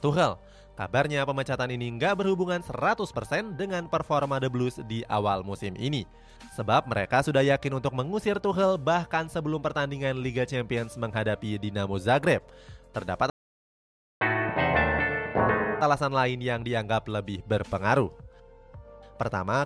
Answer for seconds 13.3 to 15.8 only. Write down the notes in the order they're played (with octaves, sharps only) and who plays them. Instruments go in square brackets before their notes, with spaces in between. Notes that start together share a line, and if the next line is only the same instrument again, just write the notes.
[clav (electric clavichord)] A2 A3 D#4 E4 F#4 A4
E2 C3 D#4 C5 E5 F#5
D#2 A#2 A3 D4 E5 A5
D4 A4
B1 F2 A2 C3 F#3
G#3 A3 D#4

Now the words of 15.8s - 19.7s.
alasan lain yang dianggap lebih berpengaruh. Pertama,